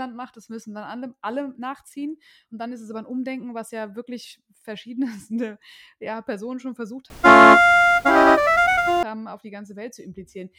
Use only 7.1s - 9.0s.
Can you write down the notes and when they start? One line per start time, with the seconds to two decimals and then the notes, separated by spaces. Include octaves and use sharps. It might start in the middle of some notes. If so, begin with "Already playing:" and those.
7.24 A3 C#4 F4 F5
8.05 C#4 E4 G4 F5
8.15 D#5
8.27 D#5
8.37 D5
8.46 E5
8.57 F5
8.67 F#5
8.77 F5
8.87 F4